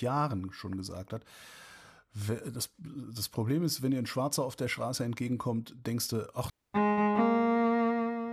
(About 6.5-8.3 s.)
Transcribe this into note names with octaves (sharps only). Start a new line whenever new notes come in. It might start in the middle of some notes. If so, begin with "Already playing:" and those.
G#3
A#3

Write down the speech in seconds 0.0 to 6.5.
Jahren schon gesagt hat. Das, das Problem ist, wenn dir ein Schwarzer auf der Straße entgegenkommt, denkst du, ach,